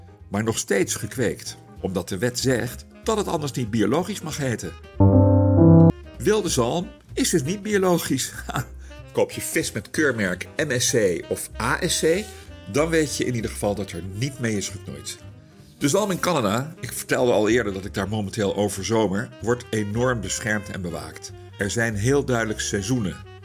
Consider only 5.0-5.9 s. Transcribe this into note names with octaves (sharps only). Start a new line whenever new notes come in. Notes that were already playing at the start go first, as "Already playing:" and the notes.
Already playing: G2
C4
E3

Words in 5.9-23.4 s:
Wilde zalm is dus niet biologisch. Koop je vis met keurmerk MSC of ASC, dan weet je in ieder geval dat er niet mee is geknoeid. De zalm in Canada, ik vertelde al eerder dat ik daar momenteel over zomer, wordt enorm beschermd en bewaakt. Er zijn heel duidelijk seizoenen.